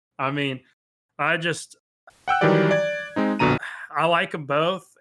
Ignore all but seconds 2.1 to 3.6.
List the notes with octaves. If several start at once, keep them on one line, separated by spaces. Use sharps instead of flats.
F#5 G5 E6 F#6
D#3 E3 F#3 G3 G4 D5
D5 G#6
G#3 C4 D#4
A#1 F2 B2 D3 A#5 D#7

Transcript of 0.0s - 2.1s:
I mean, I just,